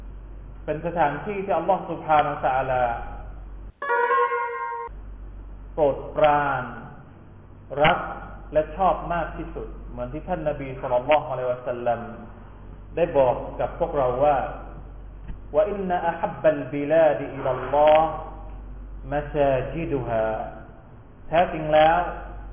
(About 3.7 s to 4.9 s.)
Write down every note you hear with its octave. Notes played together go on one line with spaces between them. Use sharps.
C#5
A#4
B4
A#4
C5